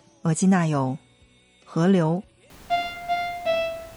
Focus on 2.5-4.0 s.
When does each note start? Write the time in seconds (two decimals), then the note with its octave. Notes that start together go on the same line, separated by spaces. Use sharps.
2.71 F5
3.09 F5
3.46 E5